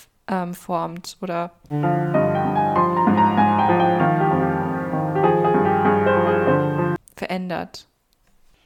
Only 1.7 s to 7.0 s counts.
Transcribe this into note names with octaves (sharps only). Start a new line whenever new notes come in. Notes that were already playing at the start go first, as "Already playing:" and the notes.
Already playing: D3
F3 F5
G2 D#5
G5
G2
G#5
F3 C6
A#5
G#2
A#5
G#2 G#5
G5
F3
G5
D#3 F5
G4
F2
G4
F2
D#3
G4
F3 G#4
G#4
G2
G4
G2 G#4
C5
F3
G#4
D3 C5
F3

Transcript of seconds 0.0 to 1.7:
ähm, formt oder